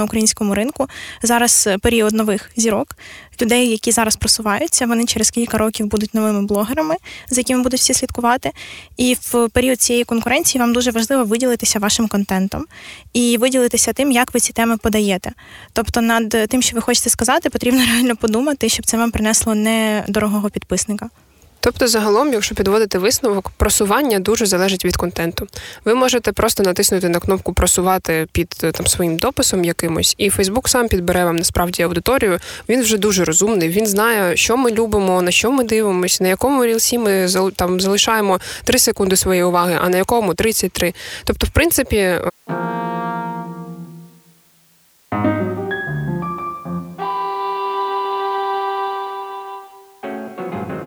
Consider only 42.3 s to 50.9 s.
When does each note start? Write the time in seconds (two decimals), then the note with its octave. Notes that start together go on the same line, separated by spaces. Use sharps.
42.49 E2 F3 A#3
45.12 G#2
45.24 D#4
45.40 F#3
45.57 G4
45.71 G#6
45.87 D2
46.07 F3
46.22 D6
46.38 D6
46.65 F2
46.99 G4 B5
50.03 A3 C#4 F#4 G#4 G5
50.38 F3 F#3 B3 F#4 C#5
50.52 A1 G2 F#3 F4 G#4
50.69 D#3 F#3 G#3 C4